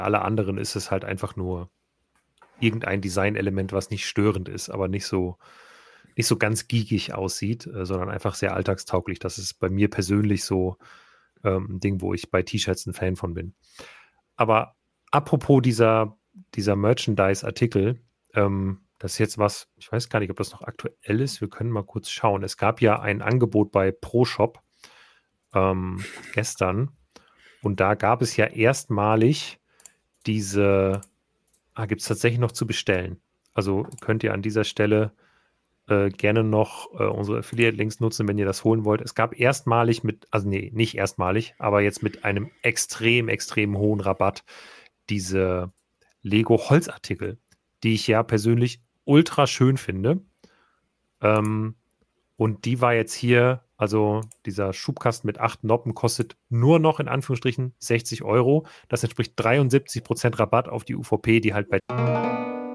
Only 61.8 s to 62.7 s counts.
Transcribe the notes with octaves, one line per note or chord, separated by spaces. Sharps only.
B2
A#3
D#4
D4
B3